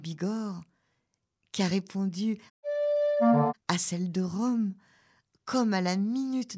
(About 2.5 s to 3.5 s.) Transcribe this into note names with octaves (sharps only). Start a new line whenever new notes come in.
D5
A#3
D3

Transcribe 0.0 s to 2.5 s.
Bigorre, qui a répondu